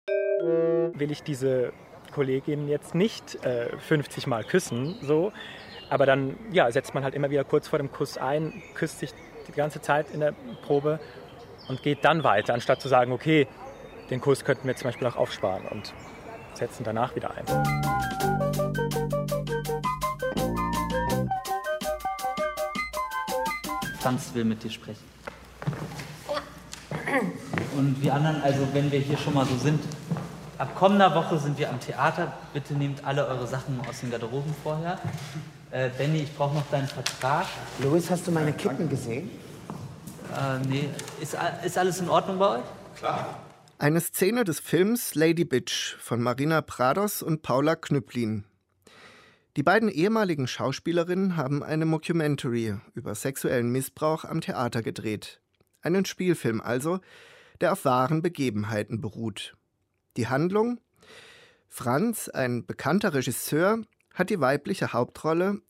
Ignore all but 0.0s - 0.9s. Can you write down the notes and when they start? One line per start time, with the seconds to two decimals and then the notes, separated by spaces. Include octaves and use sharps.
0.08 G4 D5 D#5
0.40 E3 F4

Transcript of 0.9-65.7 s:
will ich diese Kollegin jetzt nicht äh, 50 Mal küssen, so, aber dann ja, setzt man halt immer wieder kurz vor dem Kuss ein, küsst sich die ganze Zeit in der Probe und geht dann weiter, anstatt zu sagen, okay, den Kuss könnten wir zum Beispiel auch aufsparen und setzen danach wieder ein. Franz will mit dir sprechen. Und wir anderen, also wenn wir hier schon mal so sind, ab kommender Woche sind wir am Theater. Bitte nehmt alle eure Sachen aus den Garderoben vorher. Äh, Benny, ich brauche noch deinen Vertrag. Louis, hast du meine Kippen gesehen? Äh, nee, ist, ist alles in Ordnung bei euch? Eine Szene des Films Lady Bitch von Marina Prados und Paula Knüpplin. Die beiden ehemaligen Schauspielerinnen haben eine Mockumentary über sexuellen Missbrauch am Theater gedreht. Einen Spielfilm also, der auf wahren Begebenheiten beruht. Die Handlung? Franz, ein bekannter Regisseur, hat die weibliche Hauptrolle,